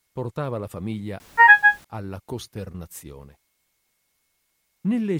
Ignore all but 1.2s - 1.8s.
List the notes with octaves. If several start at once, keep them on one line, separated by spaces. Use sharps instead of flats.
A#5
G#5
G#5